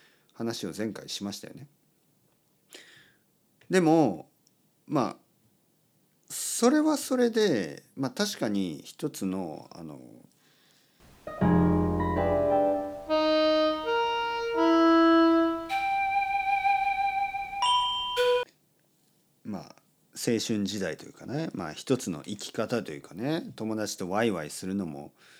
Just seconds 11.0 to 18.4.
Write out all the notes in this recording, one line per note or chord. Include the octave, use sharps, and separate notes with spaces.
D#5
F1 G#3 G#4 D#5 G#6
B5 A#6 B6
D4 G4 G#4 B4 D5 E5
G5 A5 E6
D#4
A#4
E4
G5
B5 F7 G7
B4